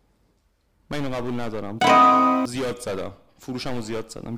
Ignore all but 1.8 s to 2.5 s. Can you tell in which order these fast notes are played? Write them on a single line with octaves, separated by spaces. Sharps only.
F#5 E4 C4 D#5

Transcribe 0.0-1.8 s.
من اینو قبول ندارم.